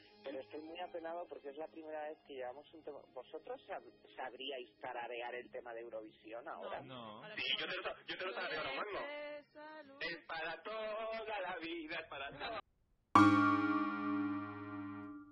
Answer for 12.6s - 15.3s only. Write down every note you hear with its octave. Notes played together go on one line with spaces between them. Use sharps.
G#2 D4 C#6 D6 F6